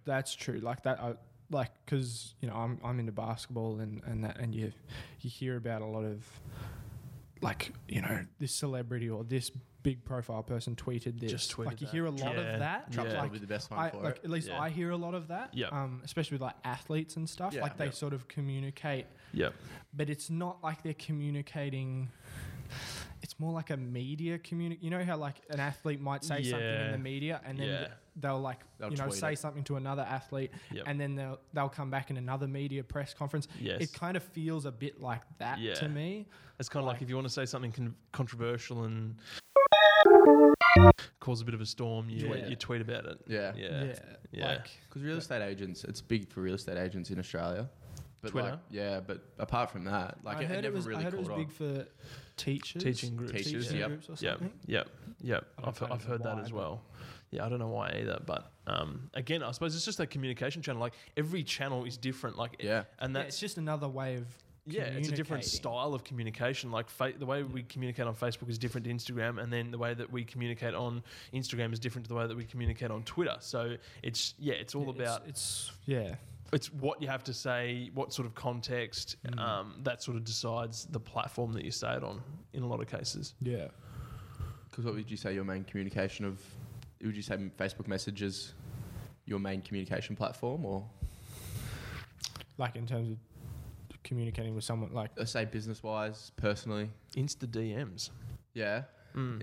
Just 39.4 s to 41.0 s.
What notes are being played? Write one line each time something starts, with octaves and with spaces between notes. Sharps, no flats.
C#5
D#5 G#5 A#6
F4 G4 G#4
D4 A4
F5 B5 C6 D6
F#2 F4 D5 A#5